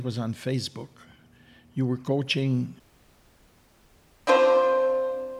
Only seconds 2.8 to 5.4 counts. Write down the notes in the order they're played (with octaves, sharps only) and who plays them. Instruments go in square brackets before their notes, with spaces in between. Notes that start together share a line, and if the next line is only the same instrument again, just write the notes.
[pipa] C4 D4 F4 C5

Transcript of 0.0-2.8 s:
it was on Facebook. You were coaching